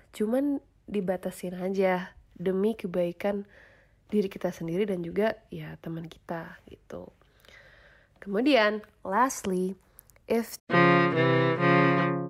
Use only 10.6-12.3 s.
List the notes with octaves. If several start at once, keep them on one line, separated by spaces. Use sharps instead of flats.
C#3 F3
C3 E3
C#3 F3